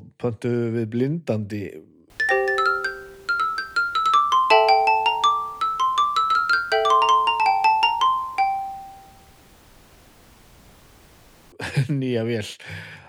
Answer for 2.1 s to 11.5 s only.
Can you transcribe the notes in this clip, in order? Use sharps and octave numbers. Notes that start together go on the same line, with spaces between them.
A6
G4 C5 G5 A#6
A6
E6
F6
G6
F6
E6
G6
F6
E6
E6
D6
C6
A4 E5 G5 A5
G5
A5
A#5
D6
E6
C6
D6
E6
E6
F6
F6
G6
A4 E5 G5 G6
D6
C6
A#5
C6
A#5
A5
G5
A5
A#5
C6
G5